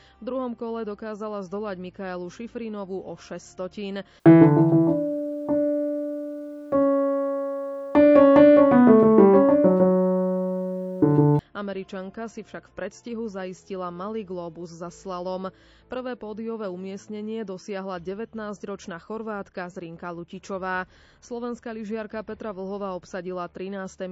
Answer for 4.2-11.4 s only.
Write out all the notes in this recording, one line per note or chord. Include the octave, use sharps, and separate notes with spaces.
E3
D3
E3
E3
D4
D4
C#4
D4
C#4
D4
C#4
B3
A3
A3
G3
C#4
D4
F#3
F#3
D3
D3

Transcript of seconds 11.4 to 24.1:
Američanka si však v predstihu zaistila malý globus za slalom. Prvé pódiové umiestnenie dosiahla 19-ročná Chorvátka Zrinka Lutičová. Slovenská lyžiarka Petra Vlhová obsadila 13.